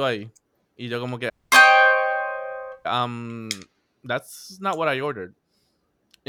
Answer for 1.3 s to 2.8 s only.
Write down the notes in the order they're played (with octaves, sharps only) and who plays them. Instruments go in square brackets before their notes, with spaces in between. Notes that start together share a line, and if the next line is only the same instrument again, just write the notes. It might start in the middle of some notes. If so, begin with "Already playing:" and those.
[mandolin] C5 C#5 D#5 G5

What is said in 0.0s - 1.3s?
ahí. Y yo como que,